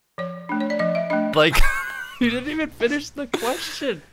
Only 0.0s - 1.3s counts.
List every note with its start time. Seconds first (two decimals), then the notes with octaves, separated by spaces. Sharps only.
0.18 F3 C#5
0.49 A3 D4
0.60 C#5
0.70 D5
0.79 F3 D#5
0.95 E5
1.10 A3 D4 D#5